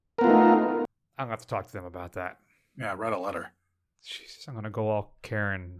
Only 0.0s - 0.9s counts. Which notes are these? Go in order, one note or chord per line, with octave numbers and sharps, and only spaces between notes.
A3 B3 D#4 F4 A#4